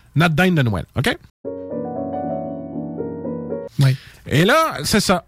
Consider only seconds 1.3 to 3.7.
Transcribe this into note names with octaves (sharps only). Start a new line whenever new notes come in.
F#2 A#4 C#5
E3 A#3 D4 B4 D5
F#5
F#2 C#5 E5
D5 F#5
E3 A#3 D4
C#5 E5
F#2
E3 A#3 D4
F#2 A#4
E3 A#3 D4 B4
A#4 C#5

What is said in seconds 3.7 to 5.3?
Oui. Et là, c'est ça.